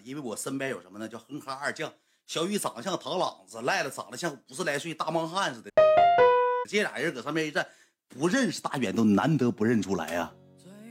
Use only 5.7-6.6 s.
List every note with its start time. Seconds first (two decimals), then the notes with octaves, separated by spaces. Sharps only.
5.77 D#5
5.97 F5
6.18 B4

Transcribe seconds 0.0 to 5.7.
因为我身边有什么呢？叫哼哈二将，小雨长得像唐朗子，赖了长得像五十来岁大莽汉似的。